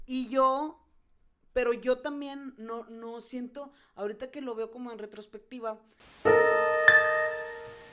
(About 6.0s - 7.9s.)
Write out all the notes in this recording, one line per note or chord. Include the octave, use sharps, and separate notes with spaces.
A4 A#4 D#5 A5
A6